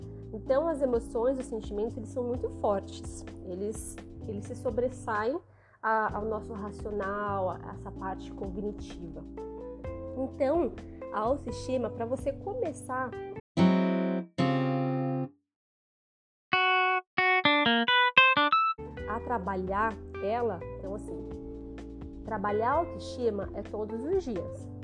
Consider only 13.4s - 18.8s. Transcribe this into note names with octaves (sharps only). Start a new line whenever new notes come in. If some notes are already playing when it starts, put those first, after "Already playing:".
F#3 G#3 C4 E4
C#3 C4 F4 G4
F#4
F#4
D4
A#3
B4
C5
D4
E6